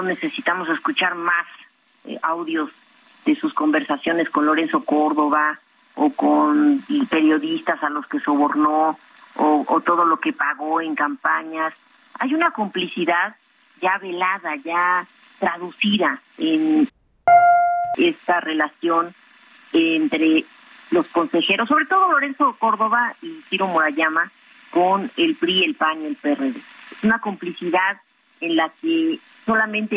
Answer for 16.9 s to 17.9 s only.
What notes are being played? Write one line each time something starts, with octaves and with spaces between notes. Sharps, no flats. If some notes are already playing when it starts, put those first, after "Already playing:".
F5